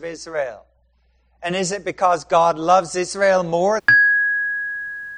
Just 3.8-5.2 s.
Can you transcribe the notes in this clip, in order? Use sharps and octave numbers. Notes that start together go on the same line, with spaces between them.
G#6